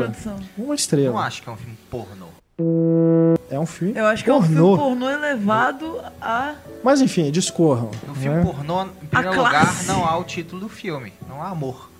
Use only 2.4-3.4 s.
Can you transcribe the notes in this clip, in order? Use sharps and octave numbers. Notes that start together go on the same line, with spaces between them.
E3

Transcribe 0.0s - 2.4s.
produção? Uma Não estrela. acho que é um filme pornô.